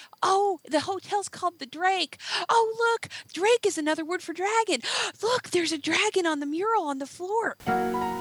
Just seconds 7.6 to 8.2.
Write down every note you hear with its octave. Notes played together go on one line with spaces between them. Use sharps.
F#3 A#3 E4 A#4 F#5
B5
A#5